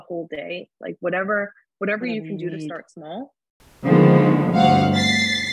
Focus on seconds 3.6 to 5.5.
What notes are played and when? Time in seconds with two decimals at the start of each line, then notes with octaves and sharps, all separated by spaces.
3.85 D3 D#3 F3 G#3 A#3 B3
4.53 G1 D2 C4 F5 F#5
4.94 A6 B6 C7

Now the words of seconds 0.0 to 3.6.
a whole day like whatever whatever you can do to start small.